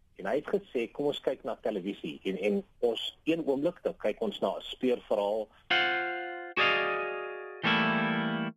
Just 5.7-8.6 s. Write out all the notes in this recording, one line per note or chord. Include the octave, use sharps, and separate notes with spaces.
F4 C5 F5 F#5
F#4 G#4 D5 D#5 F5
E3 G3 A3 A#3 E4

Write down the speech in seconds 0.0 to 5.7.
en hy het gesê kom ons kyk na televisie en en ons een oomblik dan kyk ons na 'n speurverhaal